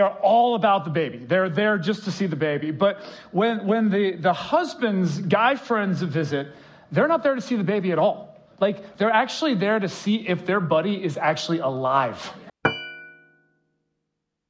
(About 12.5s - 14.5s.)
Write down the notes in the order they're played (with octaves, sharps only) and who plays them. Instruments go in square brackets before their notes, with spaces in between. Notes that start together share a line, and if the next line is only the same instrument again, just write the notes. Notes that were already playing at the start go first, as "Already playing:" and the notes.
[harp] F#6 D7